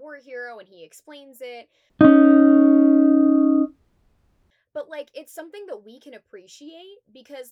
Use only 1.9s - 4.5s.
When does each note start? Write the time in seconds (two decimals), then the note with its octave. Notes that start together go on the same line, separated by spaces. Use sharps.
2.01 C#4 D#4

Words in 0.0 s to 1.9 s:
war hero and he explains it